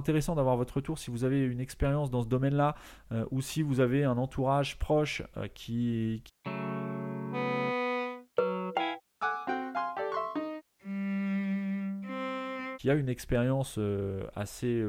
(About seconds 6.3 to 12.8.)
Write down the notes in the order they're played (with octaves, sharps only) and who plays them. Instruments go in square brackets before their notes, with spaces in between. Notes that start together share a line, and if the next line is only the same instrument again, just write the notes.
[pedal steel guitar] C#3 F#3 A3
[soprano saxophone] B3
[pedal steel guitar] F#3 [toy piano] B4
[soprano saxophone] E4 [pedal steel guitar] F5 G#5 [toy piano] G5
[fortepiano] F#5 G#5 D6 E6
C4 F#4 G5
F5 G#5 C6
G4 A4 D5
E5 C6 C#6
D#4
[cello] G3
C4